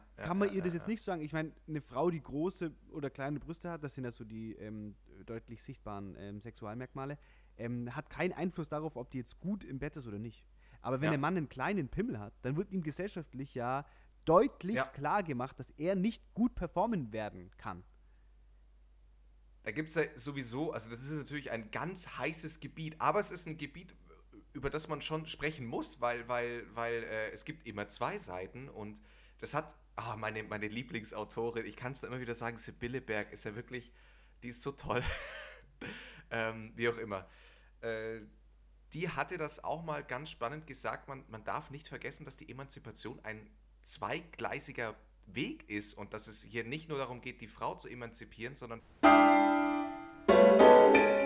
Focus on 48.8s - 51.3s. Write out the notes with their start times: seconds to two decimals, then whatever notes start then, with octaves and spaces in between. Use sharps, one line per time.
49.03 D4 E4 G5 D#6 F6 C7
50.28 G3 A3 B3 F4 C#5
50.59 G#3 B3 C#4 D#4 G4 A4
50.94 C#4 A6 D7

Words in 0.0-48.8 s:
ja kann man ja, ihr das jetzt nicht sagen. Ich meine, eine Frau, die große oder kleine Brüste hat, das sind ja so die ähm, deutlich sichtbaren ähm, Sexualmerkmale, ähm, hat keinen Einfluss darauf, ob die jetzt gut im Bett ist oder nicht. Aber wenn der Mann einen kleinen Pimmel hat, dann wird ihm gesellschaftlich ja deutlich Ja. klar gemacht, dass er nicht gut performen werden kann. Da gibt es ja sowieso, also das ist natürlich ein ganz heißes Gebiet, aber es ist ein Gebiet, über das man schon sprechen muss, weil, weil, weil äh, es gibt immer zwei Seiten und das hat, ah, meine, meine Lieblingsautorin, ich kann es immer wieder sagen, Sibylle Berg ist ja wirklich, die ist so toll. ähm, wie auch immer. Äh, die hatte das auch mal ganz spannend gesagt, man, man darf nicht vergessen, dass die Emanzipation ein zweigleisiger Weg ist und dass es hier nicht nur darum geht, die Frau zu emanzipieren, sondern